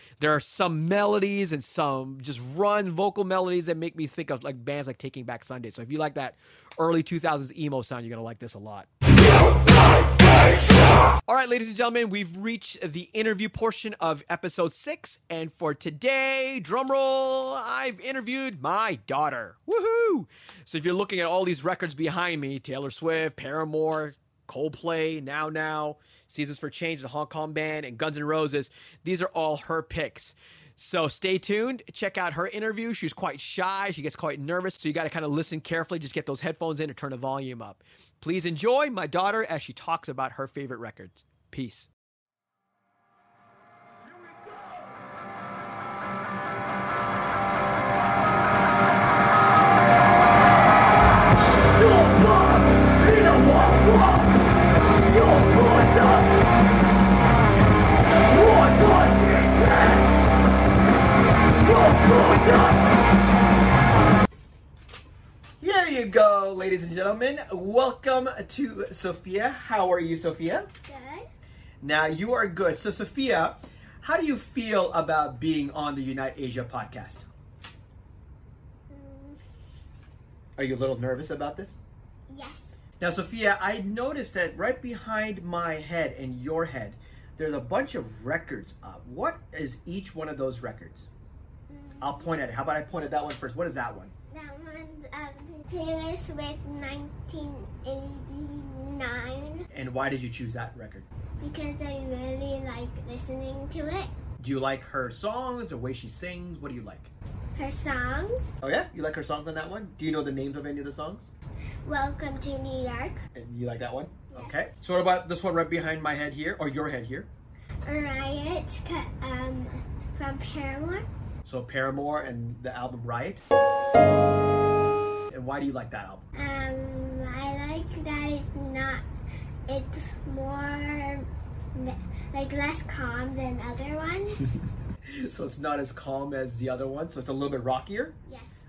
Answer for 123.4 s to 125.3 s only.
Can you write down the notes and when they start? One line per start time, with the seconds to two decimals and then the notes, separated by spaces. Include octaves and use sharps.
123.51 C#5 G#5
123.94 G1 G#2 G#4 D#5 F5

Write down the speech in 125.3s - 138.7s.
And why do you like that album? Um, I like that it's not, it's more like less calm than other ones. so it's not as calm as the other one. So it's a little bit rockier. yes.